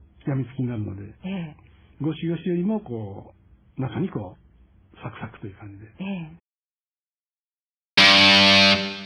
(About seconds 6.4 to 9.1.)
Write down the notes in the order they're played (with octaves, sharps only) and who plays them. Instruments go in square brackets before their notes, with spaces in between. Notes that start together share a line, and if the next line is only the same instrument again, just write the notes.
[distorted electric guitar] G2